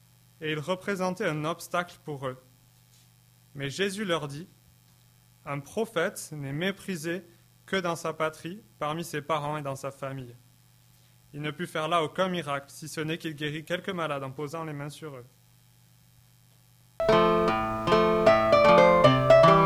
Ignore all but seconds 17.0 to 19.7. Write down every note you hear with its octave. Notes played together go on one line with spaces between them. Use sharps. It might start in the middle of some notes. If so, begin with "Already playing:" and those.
Already playing: E5
F3 A3
A2
F3 A3
A2 E5
D5
F3 A3
C5
C3 D5
E5
E3 G3